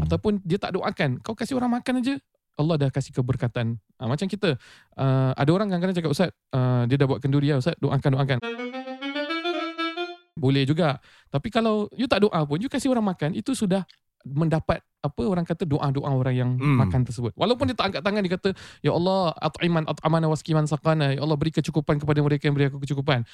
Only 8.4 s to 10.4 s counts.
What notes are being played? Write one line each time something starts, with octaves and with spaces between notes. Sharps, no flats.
A#3
B3
C4
C4
C#4
D4
E4
F4
D#4
E4
E4
F4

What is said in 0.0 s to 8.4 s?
Ataupun dia tak doakan, kau kasih orang makan aja Allah dah kasih keberkatan. Ha, macam kita, uh, ada orang kadang-kadang cakap, Ustaz, uh, dia dah buat kenduri ya, Ustaz, doakan, doakan.